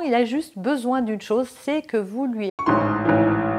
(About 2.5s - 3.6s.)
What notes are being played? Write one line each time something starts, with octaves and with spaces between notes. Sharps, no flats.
C#6
A1 G#2 E3 C6
A1 G#2 E3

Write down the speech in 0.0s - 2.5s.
il a juste besoin d'une chose, c'est que vous lui